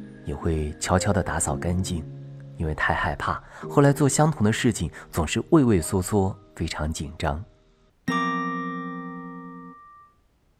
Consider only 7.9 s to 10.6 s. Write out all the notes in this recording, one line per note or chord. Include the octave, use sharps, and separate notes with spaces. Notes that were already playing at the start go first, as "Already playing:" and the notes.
F3 F#3 B3 C4 A#4 D6 A#6